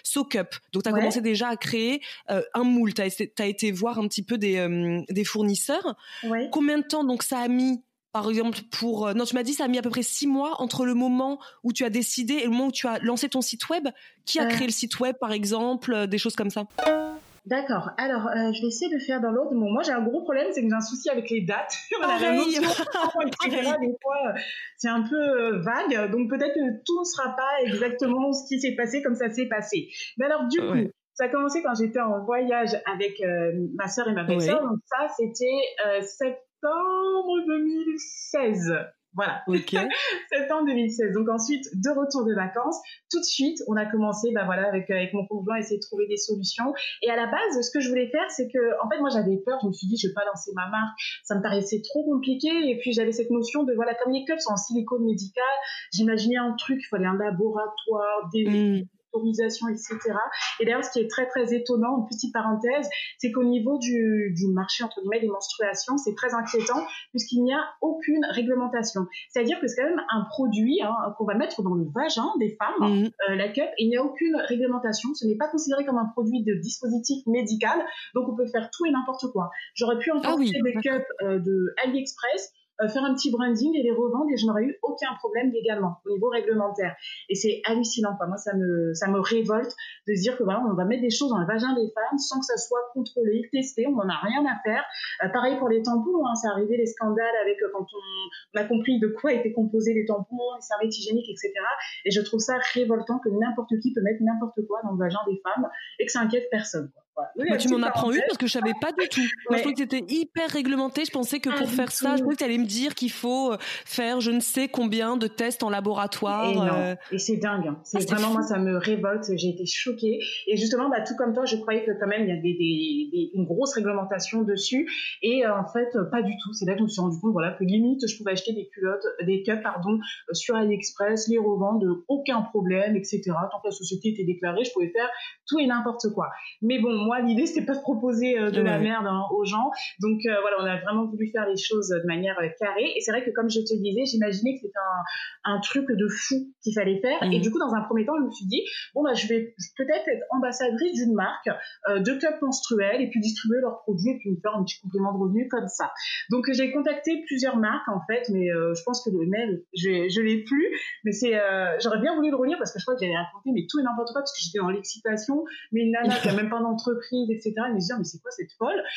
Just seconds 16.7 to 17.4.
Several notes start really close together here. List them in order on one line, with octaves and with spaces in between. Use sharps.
F#5 D#5 D#4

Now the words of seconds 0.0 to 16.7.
Donc tu as commencé déjà à créer euh, un moule. Tu as, été voir un petit peu des, euh, des fournisseurs. Combien de temps donc ça a mis par exemple, pour euh, non, tu m'as dit ça a mis à peu près six mois entre le moment où tu as décidé et le moment où tu as lancé ton site web. Qui a euh. créé le site web, par exemple, euh, des choses comme ça?